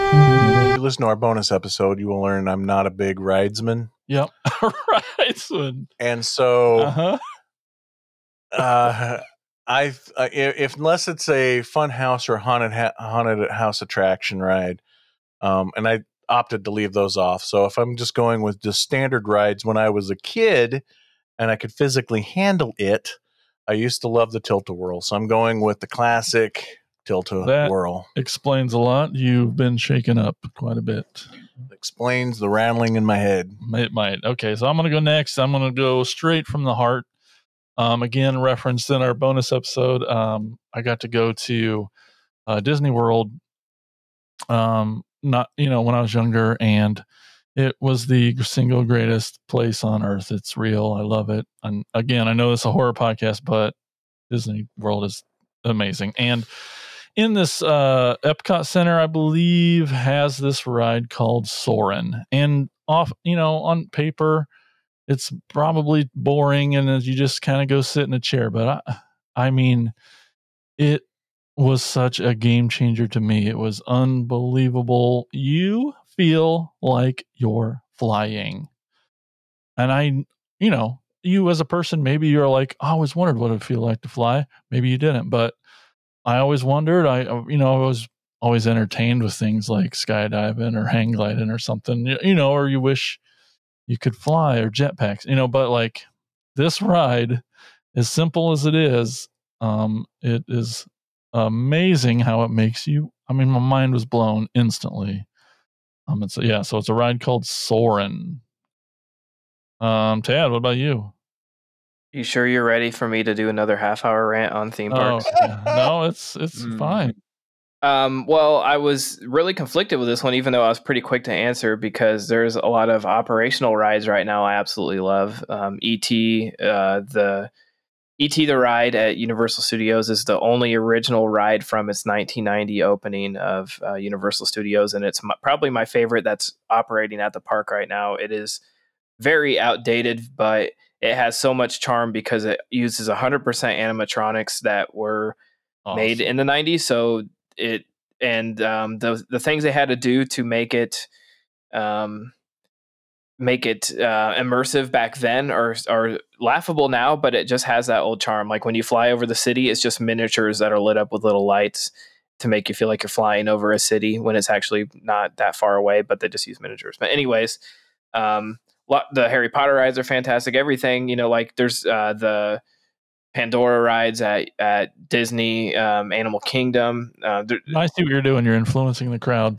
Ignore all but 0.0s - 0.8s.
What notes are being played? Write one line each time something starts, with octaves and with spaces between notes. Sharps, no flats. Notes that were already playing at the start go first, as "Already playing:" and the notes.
Already playing: G4
D3
C3
A2
B2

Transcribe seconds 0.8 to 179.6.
you listen to our bonus episode, you will learn I'm not a big ridesman. Yep, ridesman. And so, uh huh. uh, I uh, if if- unless it's a fun house or haunted ha- haunted house attraction ride, um, and I opted to leave those off. So if I'm just going with just standard rides, when I was a kid and I could physically handle it, I used to love the tilt a whirl. So I'm going with the classic tilt a That- whirl. Explains a lot. You've been shaken up quite a bit. Explains the rattling in my head. It might. Okay, so I'm going to go next. I'm going to go straight from the heart. Um, again, referenced in our bonus episode, um, I got to go to uh, Disney World. Um, not you know when I was younger, and it was the single greatest place on earth. It's real. I love it. And again, I know it's a horror podcast, but Disney World is amazing. And in this uh, Epcot Center, I believe has this ride called Soarin'. And off, you know, on paper, it's probably boring, and you just kind of go sit in a chair. But I, I mean, it was such a game changer to me. It was unbelievable. You feel like you're flying. And I, you know, you as a person, maybe you're like, I always wondered what it'd feel like to fly. Maybe you didn't, but I always wondered. I, you know, I was always entertained with things like skydiving or hang gliding or something, you know, or you wish you could fly or jetpacks, you know, but like this ride, as simple as it is, um, it is amazing how it makes you. I mean, my mind was blown instantly. Um, it's yeah, so it's a ride called Soarin'. Um, Tad, what about you? You sure you're ready for me to do another half hour rant on theme Oh, parks? no, it's it's Mm. fine. Um, well, I was really conflicted with this one, even though I was pretty quick to answer because there's a lot of operational rides right now I absolutely love. Um, ET, uh, the ET the ride at Universal Studios is the only original ride from its 1990 opening of uh, Universal Studios, and it's my, probably my favorite that's operating at the park right now. It is very outdated, but it has so much charm because it uses 100% animatronics that were made in the 90s so it and um, the the things they had to do to make it um, make it uh, immersive back then are are laughable now but it just has that old charm. Like when you fly over the city it's just miniatures that are lit up with little lights to make you feel like you're flying over a city when it's actually not that far away but they just use miniatures. But anyways um, lo- the Harry Potter rides are fantastic everything you know like there's uh, the Pandora rides at at Disney, um, Animal Kingdom. Uh, there- I see what you're doing. You're influencing the crowd,